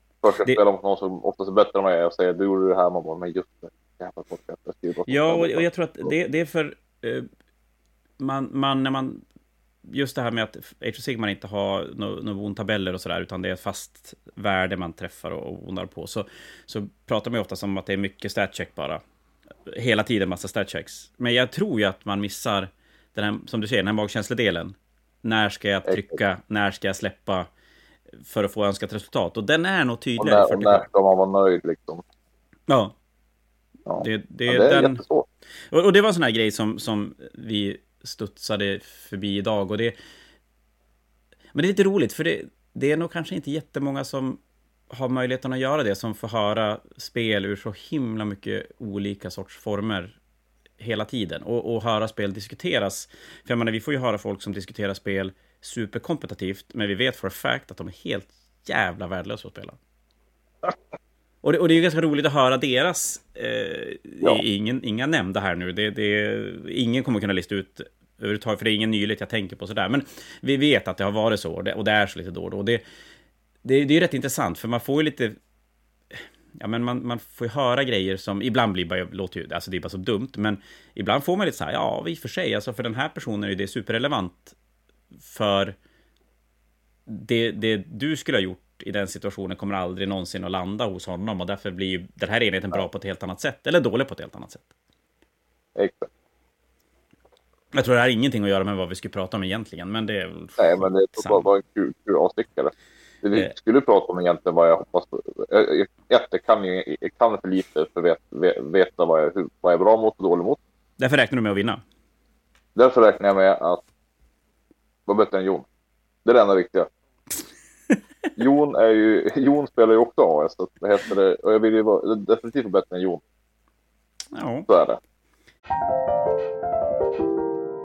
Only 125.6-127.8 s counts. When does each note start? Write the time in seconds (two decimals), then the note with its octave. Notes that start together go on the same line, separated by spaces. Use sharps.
125.70 G5 A#5
125.81 F5
125.88 C5 E5
126.08 D5 F5
126.26 A4 C5
126.63 F5
126.72 E5
126.82 D5
126.91 C5
127.00 G4 A#4
127.19 E4 G4
127.37 G4 A#4